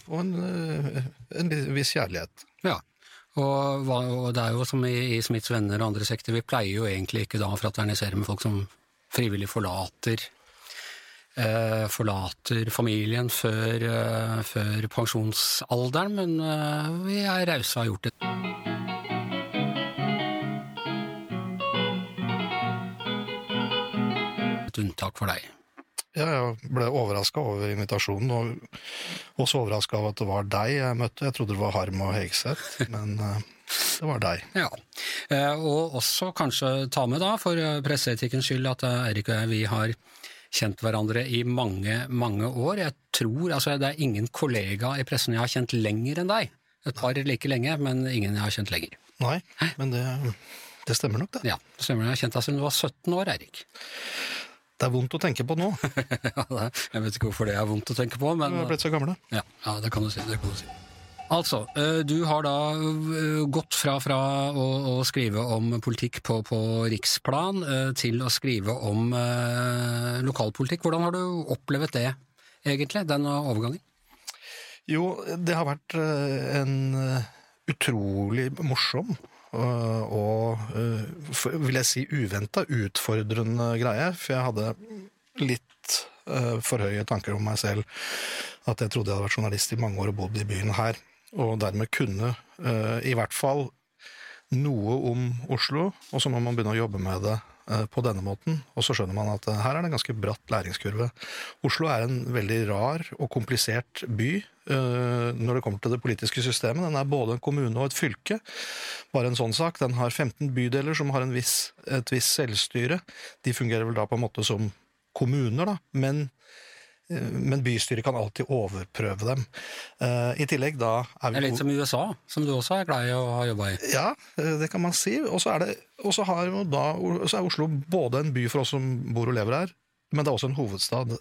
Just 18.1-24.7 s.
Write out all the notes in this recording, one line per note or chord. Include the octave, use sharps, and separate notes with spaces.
A#2 F#3 F#4 A#4
E4 G#4
A#2 F#3 E4 G#4
F#4 A#4
G#4
A#2 F#3 D#4 F#4
C#4 E4
C#3 G#3 B3 D#4
C#4 E4
C#3 G#3 F#4
G#4
D#4 F#4
C#3 G#3
A#4
C#3 G#3 E4 G#4
A#2 F#3
C#5
A#2 F#3 G#4 B4
A#2 F#3
F#4 A#4
E4 G#4
F#4 A#4
A#2 F#3
A#4
B2 G#3 G#4 B4
G#4 B4
B2 G#3 B4
A#4
G#4 B4
B2 G#3
F#4
E4 G#4
B2 G#3 A#3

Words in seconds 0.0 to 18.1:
og en, eh, en viss kjærlighet. Ja, Og, og det er jo som i, i Smiths venner og andre sekter, vi pleier jo egentlig ikke da å fraternisere med folk som frivillig forlater eh, forlater familien før, eh, før pensjonsalderen, men eh, vi er rause og har gjort